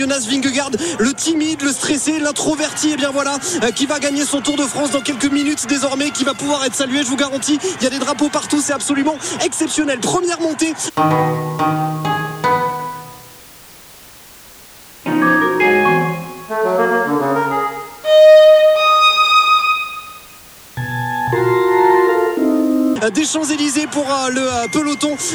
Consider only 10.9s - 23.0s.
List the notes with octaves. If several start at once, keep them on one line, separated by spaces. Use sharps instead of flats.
D#3
B2
D#3
G#4
B3
B2 F3 C#4 D#4
C5 D6 G#6
F#4 A#4
G#2 F#3 G#4 G#5 C7
E2 C4 C#6
A3
F#3
A#3
A#3
D3
C#3
A#4
G#4
D#5
D#6
B2 G#5 A5
F4 F#4 A#4 A5 A#5 C6
A4 F5
C4 D#4 E4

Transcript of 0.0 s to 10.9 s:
Jonas Vingegaard, le timide, le stressé, l'introverti, et bien voilà, qui va gagner son Tour de France dans quelques minutes désormais, qui va pouvoir être salué. Je vous garantis, il y a des drapeaux partout, c'est absolument exceptionnel. Première montée